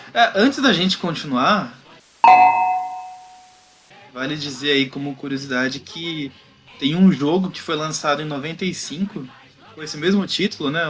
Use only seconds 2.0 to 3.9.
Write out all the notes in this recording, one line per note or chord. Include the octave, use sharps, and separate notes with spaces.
F#5 A#5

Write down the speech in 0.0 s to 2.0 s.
é, antes da gente continuar,